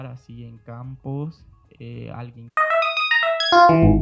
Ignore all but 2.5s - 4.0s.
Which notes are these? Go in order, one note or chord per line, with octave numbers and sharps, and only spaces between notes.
D#5
E5
D#6
D#6
A#5
E5
G#6
F4
E3
G#1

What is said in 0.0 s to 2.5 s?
así en campos, eh, alguien